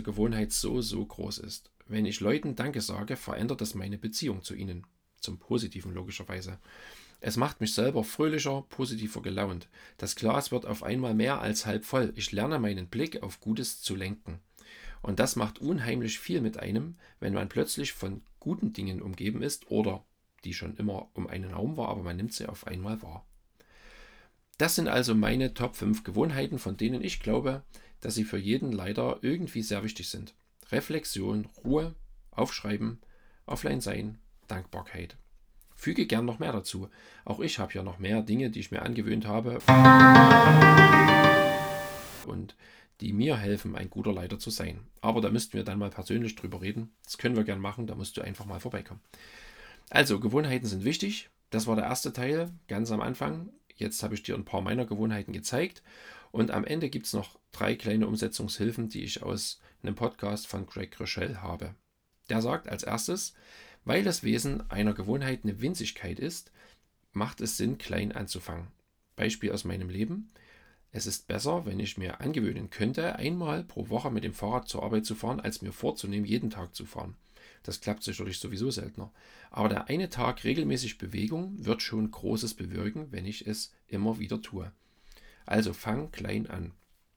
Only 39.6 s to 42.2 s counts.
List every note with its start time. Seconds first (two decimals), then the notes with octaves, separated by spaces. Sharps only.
39.68 C3
39.85 C4
40.00 C4
40.15 A#3
40.31 A#3
40.46 D#3
40.61 G4
40.77 G4
40.92 D#4
41.08 D5
41.24 D5